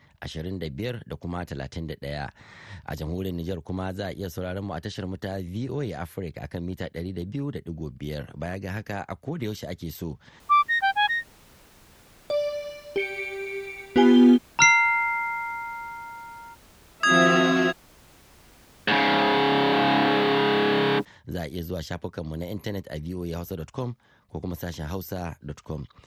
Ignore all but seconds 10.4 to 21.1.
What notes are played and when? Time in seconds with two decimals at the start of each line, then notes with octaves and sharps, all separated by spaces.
10.50 D6
10.68 A#6
10.82 G5
10.96 G#5
11.09 A#6
12.30 D5
12.96 G4 C#7 D7
13.96 B3 F4 G4 G#5 G7
14.59 A#5 F6 C7
17.03 D#3 F3 C4 F#4 E5 D#6 G#6
18.88 G#2 C#3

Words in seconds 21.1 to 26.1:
za a iya zuwa shafukanmu na intanet a voahausa.com ko kuma sashen hausa.com